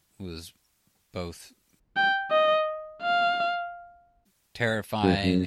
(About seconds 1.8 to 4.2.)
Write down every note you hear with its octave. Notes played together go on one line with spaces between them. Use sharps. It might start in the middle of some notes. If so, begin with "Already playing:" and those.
G5
D#5
F5